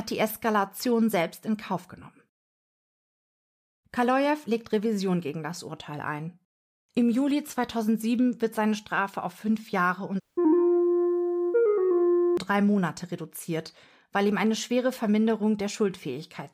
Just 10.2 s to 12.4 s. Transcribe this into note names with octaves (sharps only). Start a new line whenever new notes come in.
F4
D#4
F4
A#4
G#4
F#4
F4